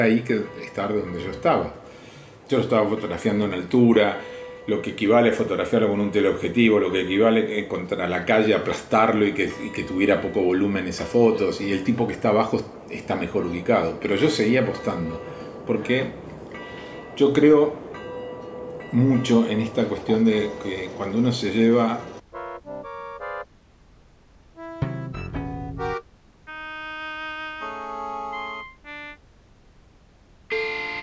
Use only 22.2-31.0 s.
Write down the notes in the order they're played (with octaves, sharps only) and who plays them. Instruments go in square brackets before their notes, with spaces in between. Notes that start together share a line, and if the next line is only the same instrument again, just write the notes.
[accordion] F4 A#4 B4 C#5 E5 C6
C3 G3 D4
A#4 C#5 D6
G#4 B4 C5 D5 F5
E4
[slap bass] C3 D#3 F#3
[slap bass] F1 F#2 [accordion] E6
[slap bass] D#1 G#1 C#4 [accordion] B3
[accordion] F#4 G4 A#4
[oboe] D#4
[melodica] A3 C#4 G#4
[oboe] C6
D4
[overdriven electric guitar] D4 F4 [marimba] A4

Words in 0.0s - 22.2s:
ahí que estar donde yo estaba. Yo estaba fotografiando en altura, lo que equivale a fotografiarlo con un teleobjetivo, lo que equivale a contra la calle, aplastarlo y que, y que tuviera poco volumen esas fotos, y el tipo que está abajo está mejor ubicado. Pero yo seguía apostando, porque yo creo mucho en esta cuestión de que cuando uno se lleva